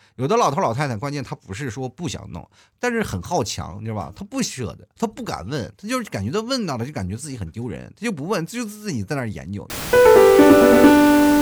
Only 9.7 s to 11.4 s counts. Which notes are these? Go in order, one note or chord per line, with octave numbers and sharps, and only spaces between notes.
B4
A4
G4
D4
D4
B3
B3
D4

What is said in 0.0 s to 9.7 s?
有的老头老太太，关键他不是说不想弄，但是很好强，你知道吧？他不舍得，他不敢问，他就是感觉他问到了就感觉自己很丢人，他就不问，就自己在那研究。